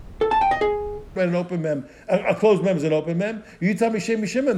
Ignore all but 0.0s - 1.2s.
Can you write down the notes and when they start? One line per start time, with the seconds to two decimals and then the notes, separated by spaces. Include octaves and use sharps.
0.21 A4
0.31 A5
0.41 G5
0.51 D#5
0.61 G#4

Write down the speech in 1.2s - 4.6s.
write an open mem. A, a closed mem is an open mem. You tell me Shemi Shimon,